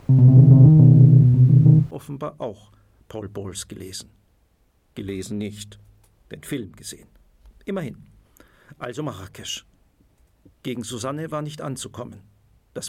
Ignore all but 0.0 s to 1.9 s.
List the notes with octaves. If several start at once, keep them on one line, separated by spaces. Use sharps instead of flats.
C3
B2
C3
D#3
C3
D#3
B2
C3
B2
C3
D#3
D#3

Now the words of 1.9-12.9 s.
offenbar auch Paul Bowles gelesen. Gelesen nicht, den Film gesehen. Immerhin. Also Marrakesch. Gegen Susanne war nicht anzukommen. Das